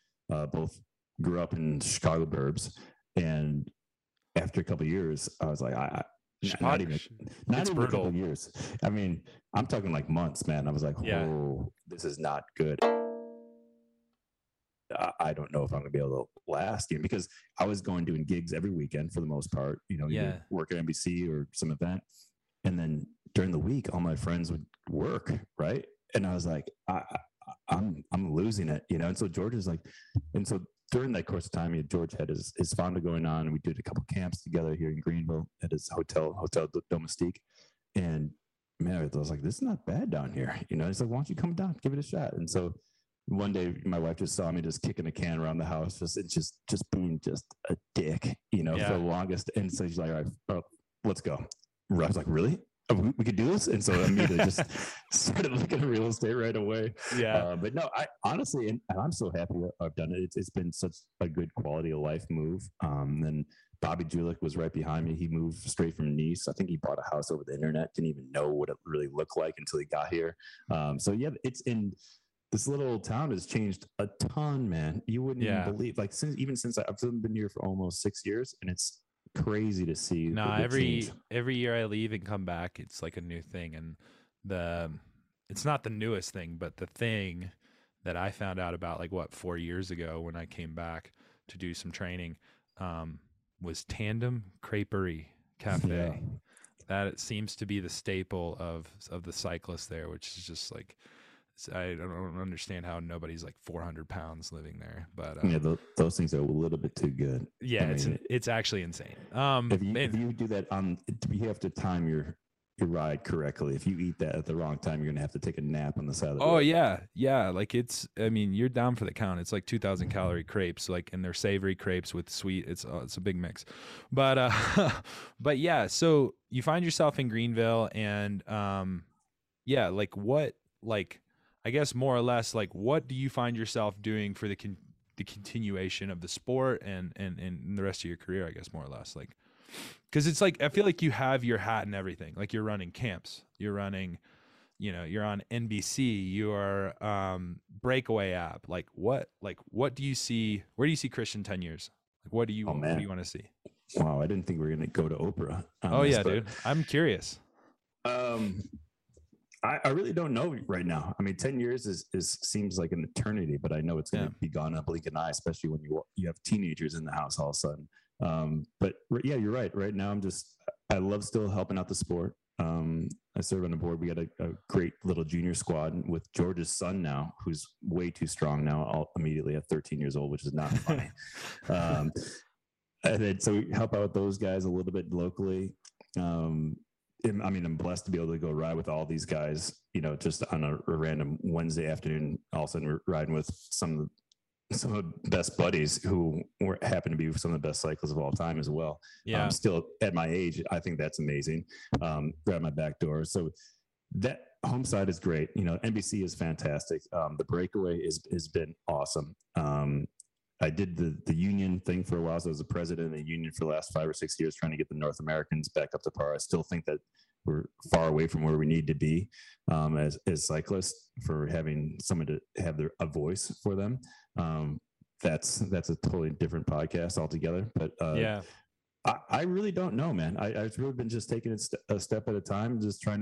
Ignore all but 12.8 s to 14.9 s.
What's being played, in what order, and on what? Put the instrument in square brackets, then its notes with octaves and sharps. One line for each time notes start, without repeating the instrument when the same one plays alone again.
[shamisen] A#3 D4 E4